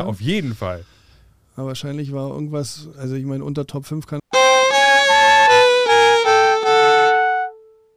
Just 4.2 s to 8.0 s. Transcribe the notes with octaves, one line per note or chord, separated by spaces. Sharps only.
C5 G5
C#5 G#5
A5
B4
A#4 G#5
A4 G5
A4 F#5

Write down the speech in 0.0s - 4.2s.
auf jeden Fall. Aber wahrscheinlich war irgendwas, also ich meine, unter Top 5 kann